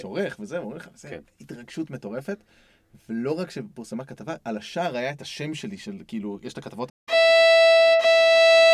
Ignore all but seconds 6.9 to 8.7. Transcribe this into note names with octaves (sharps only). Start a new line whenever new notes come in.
E5
E5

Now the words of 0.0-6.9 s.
עורך וזה, אמרו לך, כן. התרגשות מטורפת. ולא רק שפורסמה כתבה, על השער היה את השם שלי, של כאילו, יש את הכתבות